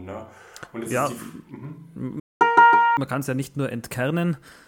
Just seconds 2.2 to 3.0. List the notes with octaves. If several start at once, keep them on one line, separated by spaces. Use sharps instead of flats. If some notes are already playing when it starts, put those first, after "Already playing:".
A#4
A#4
A#4